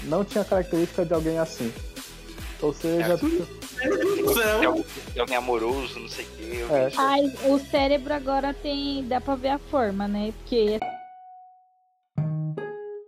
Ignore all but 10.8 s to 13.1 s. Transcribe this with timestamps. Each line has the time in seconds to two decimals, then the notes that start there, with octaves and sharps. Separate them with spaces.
10.82 F#5
12.18 D#3
12.58 G#4